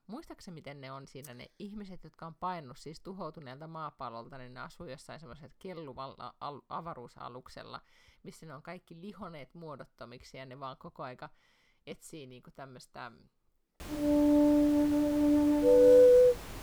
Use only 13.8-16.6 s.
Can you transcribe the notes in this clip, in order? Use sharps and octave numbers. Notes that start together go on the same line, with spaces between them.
D4
B4